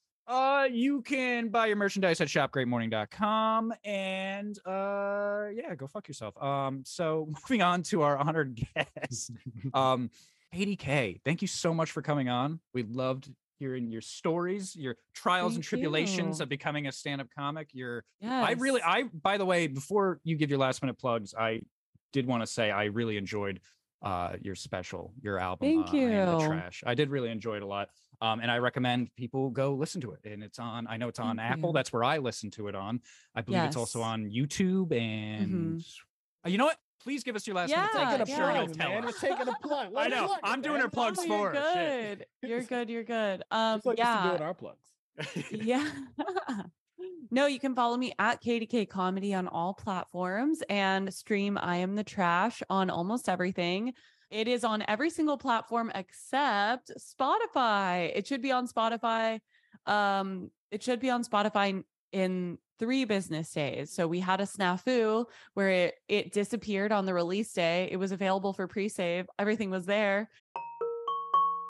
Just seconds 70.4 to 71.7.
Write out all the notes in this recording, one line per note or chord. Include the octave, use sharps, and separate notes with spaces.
A#5
A#4
C#6
C#6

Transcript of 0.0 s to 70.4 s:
Uh, you can buy your merchandise at shopgreatmorning.com and uh yeah, go fuck yourself. Um, so moving on to our honored guest. um, Katie K, thank you so much for coming on. We loved hearing your stories, your trials and tribulations you. of becoming a stand-up comic. Your Yes. I really I by the way, before you give your last minute plugs, I did want to say I really enjoyed uh your special, your album. Thank uh, I the you. Trash. I did really enjoy it a lot. Um and I recommend people go listen to it. And it's on I know it's on Thank Apple. you. That's where I listen to it on. I believe it's also on YouTube and Uh, you know what? Please give us your last minute Yeah, plug. I'm yeah. sure you'll tell man. us. We're taking a plug. I know. I'm doing her plugs Oh, for you're her. Shit. good. You're good. You're good. Um, Just like yeah. yeah. doing our plugs. yeah. no, you can follow me at KDK Comedy on all platforms and stream I Am the Trash on almost everything. It is on every single platform except Spotify. It should be on Spotify. Um, it should be on Spotify in three business days. So we had a snafu where it it disappeared on the release day. It was available for pre-save. Everything was there.